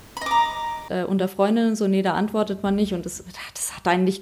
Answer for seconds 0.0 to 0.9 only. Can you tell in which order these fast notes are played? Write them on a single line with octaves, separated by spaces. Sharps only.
B5 D#5 D6 A#5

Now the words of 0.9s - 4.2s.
äh, unter Freundinnen so, nee, da antwortet man nicht und das, das hat einen nicht